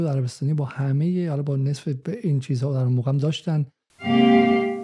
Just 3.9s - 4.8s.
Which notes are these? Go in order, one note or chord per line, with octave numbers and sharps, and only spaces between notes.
G#2 C3 A#3 G4 F5